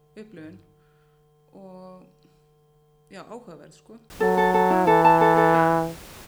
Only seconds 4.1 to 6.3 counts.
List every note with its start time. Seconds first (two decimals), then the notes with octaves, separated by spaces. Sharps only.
4.20 F#3 A4
4.37 A4
4.54 A4
4.70 E4
4.87 E3 A4
5.05 A5
5.21 A4
5.37 A4
5.54 B4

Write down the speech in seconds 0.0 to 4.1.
upplifun og já áhugaverð sko.